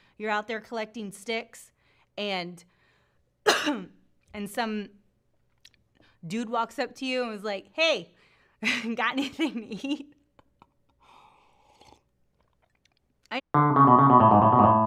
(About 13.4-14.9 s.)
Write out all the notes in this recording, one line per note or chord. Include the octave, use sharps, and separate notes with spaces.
D3
C#3
B2
C#3
B2
A2
G#2
A2
B2
G#2
A2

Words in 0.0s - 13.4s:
you're out there collecting sticks and and some dude walks up to you and was like, "Hey, got anything to eat?" I